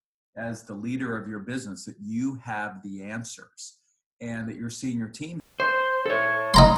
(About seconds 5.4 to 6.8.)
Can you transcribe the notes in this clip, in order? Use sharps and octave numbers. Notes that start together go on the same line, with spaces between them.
C5
A4 C#5
D#4 A#5 C6